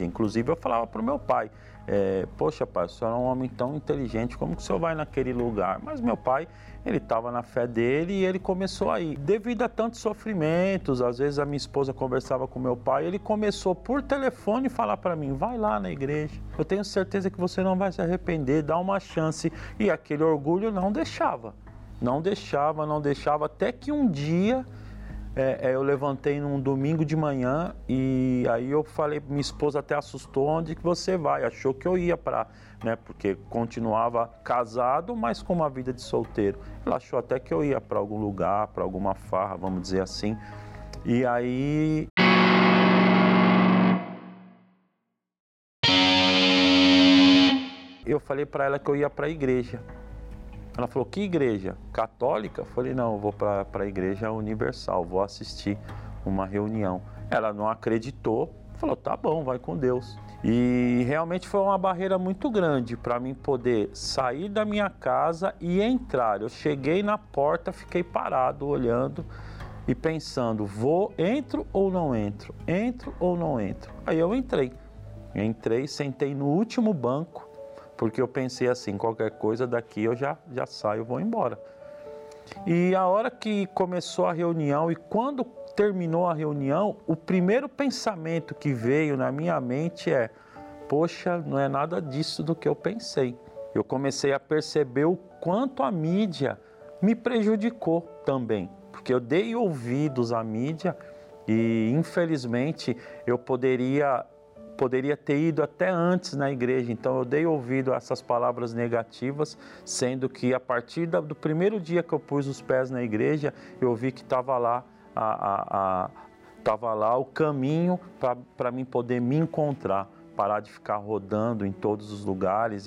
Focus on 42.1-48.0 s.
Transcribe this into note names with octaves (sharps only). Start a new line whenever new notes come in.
A#2 F#3
C#4 A#4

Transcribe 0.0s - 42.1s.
Inclusive eu falava para o meu pai, é, poxa pai, o senhor é um homem tão inteligente, como que o senhor vai naquele lugar? Mas meu pai, ele estava na fé dele e ele começou a ir. Devido a tantos sofrimentos, às vezes a minha esposa conversava com meu pai, ele começou por telefone falar para mim, vai lá na igreja, eu tenho certeza que você não vai se arrepender, dá uma chance. E aquele orgulho não deixava, não deixava, não deixava, até que um dia é, é, eu levantei num domingo de manhã e aí eu falei, minha esposa até assustou, onde que você vai? Achou que eu ia para, né, porque continuava casado, mas com uma vida de solteiro. Ela achou até que eu ia para algum lugar, para alguma farra, vamos dizer assim. E aí